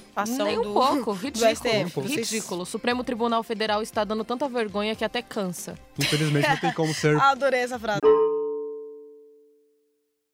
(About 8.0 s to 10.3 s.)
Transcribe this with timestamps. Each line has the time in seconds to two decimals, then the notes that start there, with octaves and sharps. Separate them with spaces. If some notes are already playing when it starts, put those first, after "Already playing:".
8.03 D4 A4 A#5 C6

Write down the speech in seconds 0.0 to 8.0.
ação Nem um do, pouco. do Ridículo. STF. Ridículo. O Supremo Tribunal Federal está dando tanta vergonha que até cansa. Infelizmente não tem como ser, Adorei essa frase.